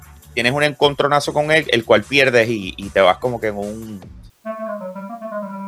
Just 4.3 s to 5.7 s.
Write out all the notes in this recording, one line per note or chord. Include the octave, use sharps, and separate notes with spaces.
A3
A3
G#3
F#3
G3
A#3
A3
G#3
G3
G3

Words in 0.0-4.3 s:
tienes un encontronazo con él, el cual pierdes y, te vas como que en un